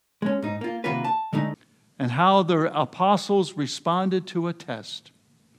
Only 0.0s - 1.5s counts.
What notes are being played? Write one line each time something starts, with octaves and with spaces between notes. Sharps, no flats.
G#3 C#4
G#2 D#4
A#3 F4
C3 D#3 A#3 F4 F#4 B4
A5
D3 G#3 A3 D#4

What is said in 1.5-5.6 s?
and how the apostles responded to a test.